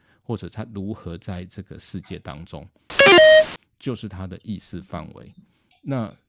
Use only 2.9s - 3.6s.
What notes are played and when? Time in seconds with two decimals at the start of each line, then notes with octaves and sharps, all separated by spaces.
3.00 C#5
3.06 G4
3.12 F4
3.18 D#5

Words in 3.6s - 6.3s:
就是他的意识范围。那